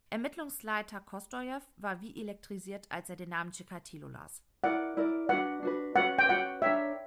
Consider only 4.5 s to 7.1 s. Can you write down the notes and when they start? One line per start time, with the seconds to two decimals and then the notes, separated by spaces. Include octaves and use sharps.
4.64 E4 A#4 D5 F#5
4.97 E4 A#4 D5
5.29 D4 F#4 B4 F#5
5.63 D4 F#4 B4
5.96 C#4 F#4 B4 F#5
6.19 G5
6.28 C#4 F#4 B4 F#5
6.62 D4 A#4 C#5 E5 G5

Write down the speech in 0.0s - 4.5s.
Ermittlungsleiter Kostojew war wie elektrisiert, als er den Namen Chikatilo las.